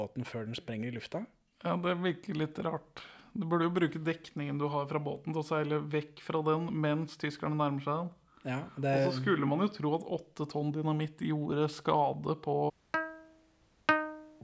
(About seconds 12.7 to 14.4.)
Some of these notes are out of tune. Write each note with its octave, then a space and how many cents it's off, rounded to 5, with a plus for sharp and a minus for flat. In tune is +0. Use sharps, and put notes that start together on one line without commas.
D#4 +45
D#4 -15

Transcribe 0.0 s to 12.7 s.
båten før den sprenger i lufta. Ja, det virker litt rart. Du burde jo bruke dekningen du har fra båten til å seile vekk fra den mens tyskerne nærmer seg den. Ja, det Og så skulle man jo tro at åtte tonn dynamitt gjorde skade på